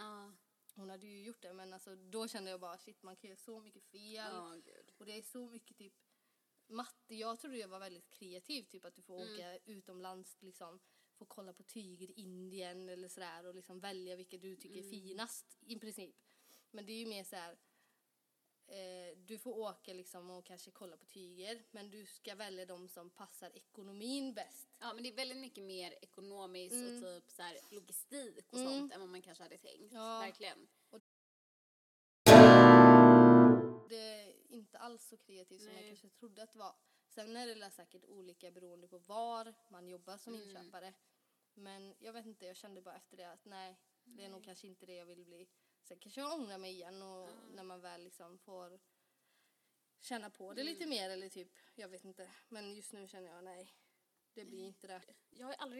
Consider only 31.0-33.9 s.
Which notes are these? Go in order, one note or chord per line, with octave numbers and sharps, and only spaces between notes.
B2 D#3 A3 D4 E4 F4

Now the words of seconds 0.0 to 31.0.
Ja. Hon hade ju gjort det men alltså då kände jag bara shit man kan göra så mycket fel. Gud. och det är så mycket typ matte. Jag trodde jag var väldigt kreativ typ att du får åka utomlands liksom få kolla på tyger i Indien eller sådär och liksom välja vilka du tycker är finast i princip. Men det är ju mer så här eh, du får åka liksom och kanske kolla på tyger men du ska välja de som passar ekonomin bäst. Ja, men det är väldigt mycket mer ekonomiskt och typ så här logistik och sånt än vad man kanske hade tänkt. Ja. Verkligen. Och